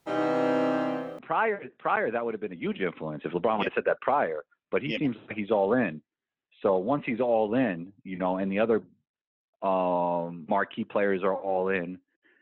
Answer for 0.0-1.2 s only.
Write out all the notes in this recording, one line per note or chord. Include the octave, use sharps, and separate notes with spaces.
C3 E3 G3 B3 C4 D#4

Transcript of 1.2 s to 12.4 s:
prior, prior, that would have been a huge influence if LeBron would have said that prior. But he Yeah. seems like he's all in. So once he's all in, you know, and the other um, marquee players are all in,